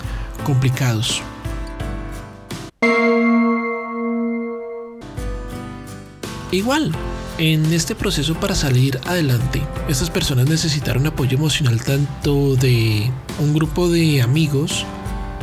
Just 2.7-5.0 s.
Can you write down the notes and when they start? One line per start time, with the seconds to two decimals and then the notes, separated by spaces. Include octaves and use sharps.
2.82 A#3 A#4 E5 C#6 C7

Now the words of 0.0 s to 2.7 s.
complicados.